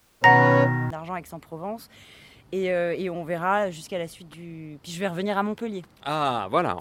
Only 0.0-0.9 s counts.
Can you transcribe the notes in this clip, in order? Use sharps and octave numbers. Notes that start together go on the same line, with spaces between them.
B2 D#3 C#4 B4 C#5 F#5 A#5 A#6